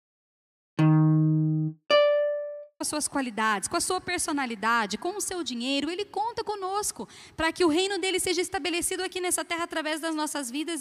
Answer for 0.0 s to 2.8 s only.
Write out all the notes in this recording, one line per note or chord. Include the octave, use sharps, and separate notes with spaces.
D#3
D5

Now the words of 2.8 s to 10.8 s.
as suas qualidades, com a sua personalidade, com o seu dinheiro, ele conta conosco para que o reino dele seja estabelecido aqui nessa terra através das nossas vidas.